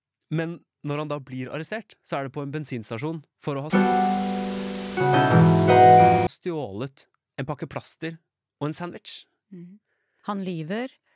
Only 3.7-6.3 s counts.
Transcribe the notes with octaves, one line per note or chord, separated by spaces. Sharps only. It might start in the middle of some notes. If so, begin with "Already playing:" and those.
G3 B3 F#4 A4 C5
C#3 F#4
B2 C#4 D#4 E4 A4 G6
G#2 B2 E3
F#4 B4 C5 D#5 F#5 A#5
F2 D7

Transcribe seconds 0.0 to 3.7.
Men når han da blir arrestert, så er det på en bensinstasjon for å ha